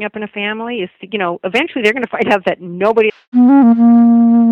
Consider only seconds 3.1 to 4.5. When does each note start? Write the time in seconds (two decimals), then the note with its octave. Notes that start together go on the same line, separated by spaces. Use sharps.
3.34 B3
3.49 C#4
3.63 A#3
3.76 A#3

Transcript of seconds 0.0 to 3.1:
up in a family is you know eventually they're going to find out that nobody